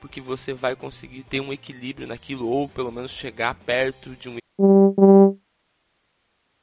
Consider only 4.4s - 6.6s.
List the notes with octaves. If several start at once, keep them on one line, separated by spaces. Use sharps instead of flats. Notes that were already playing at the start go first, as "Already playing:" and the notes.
G3
G3